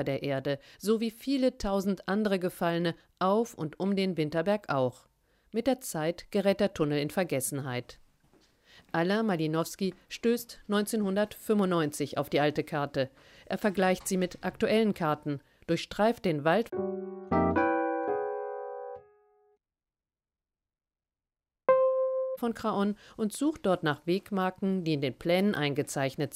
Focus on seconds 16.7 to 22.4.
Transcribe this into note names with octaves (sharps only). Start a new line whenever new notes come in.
G3 F#4
F2 A#3 D#4 G4 E5
E4 B4 C#5 G5
G#4 F#5
C5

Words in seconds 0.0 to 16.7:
der Erde, so wie viele tausend andere Gefallene auf und um den Winterberg auch. Mit der Zeit gerät der Tunnel in Vergessenheit. Alain Malinowski stößt 1995 auf die alte Karte. Er vergleicht sie mit aktuellen Karten, durchstreift den Wald